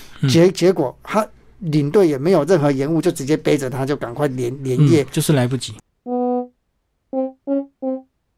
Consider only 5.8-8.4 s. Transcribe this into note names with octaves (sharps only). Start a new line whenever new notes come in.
B3
C4
C#4
C4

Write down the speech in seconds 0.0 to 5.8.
嗯。结结果他领队也没有任何延误，就直接背着他就赶快连连夜嗯就是来不及。